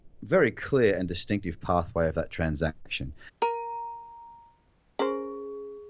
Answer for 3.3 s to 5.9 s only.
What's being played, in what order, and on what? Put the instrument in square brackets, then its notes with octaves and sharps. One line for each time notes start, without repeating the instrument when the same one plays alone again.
[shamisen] A#4 [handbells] A#5
[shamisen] C#4 A#4 C5 [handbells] G#4